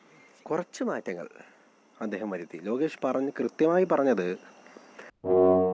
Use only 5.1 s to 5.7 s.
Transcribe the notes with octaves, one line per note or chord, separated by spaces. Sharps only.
F#2